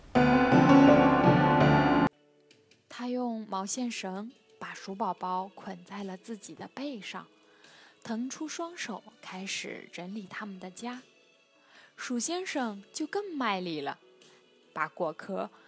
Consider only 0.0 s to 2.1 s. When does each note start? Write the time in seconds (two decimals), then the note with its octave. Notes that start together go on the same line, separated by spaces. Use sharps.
0.15 D2 B3
0.33 C4
0.51 D3 F3 C4
0.69 C#4
0.87 D2 D4
1.24 D3 F3
1.60 D2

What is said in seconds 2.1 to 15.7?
她用毛线绳把鼠宝宝捆在了自己的背上，腾出双手开始整理他们的家。鼠先生就更卖力了，把果壳